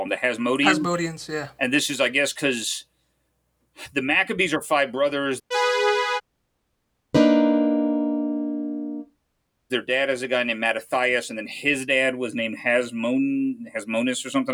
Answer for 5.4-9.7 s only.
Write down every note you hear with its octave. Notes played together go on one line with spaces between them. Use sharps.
G#4 B4
A#3 D4 D#4 B4